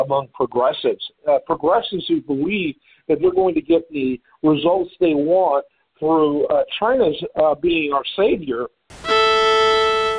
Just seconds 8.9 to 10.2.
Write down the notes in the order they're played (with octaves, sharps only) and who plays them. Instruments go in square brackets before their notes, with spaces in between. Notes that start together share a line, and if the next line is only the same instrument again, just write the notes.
[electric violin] A4 E5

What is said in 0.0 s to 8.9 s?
among progressives. Uh, progressives who believe that they're going to get the results they want through uh, China's uh, being our savior,